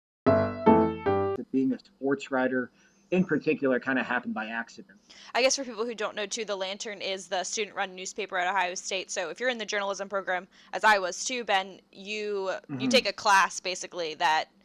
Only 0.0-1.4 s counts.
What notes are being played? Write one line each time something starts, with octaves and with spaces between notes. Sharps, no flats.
G1 E5
F2 E3 A3 A4
G2 G4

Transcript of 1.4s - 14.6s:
to being a sports writer in particular kind of happened by accident. I guess for people who don't know too, the Lantern is the student run newspaper at Ohio State. So if you're in the journalism program, as I was too, Ben, you mm-hmm. you take a class basically that